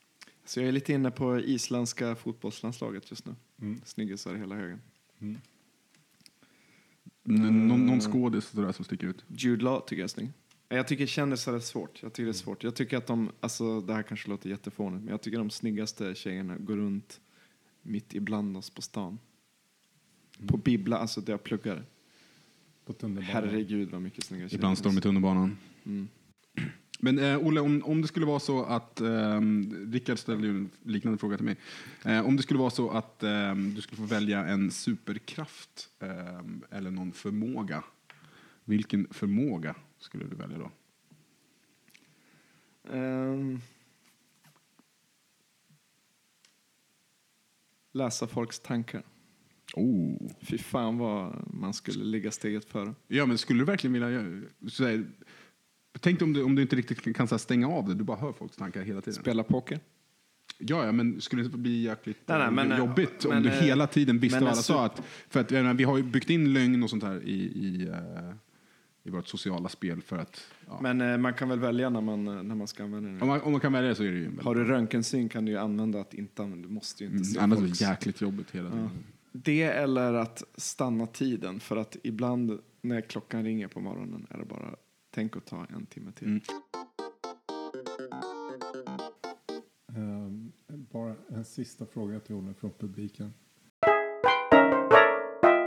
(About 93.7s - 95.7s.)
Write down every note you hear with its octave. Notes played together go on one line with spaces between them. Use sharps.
G#4 E5
B4 G5 C6
C#4 D#4 A#4 E5 A#5
C5
A4 A#4 C#5 D5 E5 A#5
F4 D#5 E5 G5